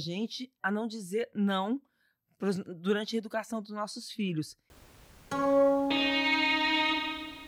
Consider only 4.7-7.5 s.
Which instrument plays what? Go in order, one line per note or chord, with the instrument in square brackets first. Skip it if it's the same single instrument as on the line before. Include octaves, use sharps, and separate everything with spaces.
[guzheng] C#4
[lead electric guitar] D#4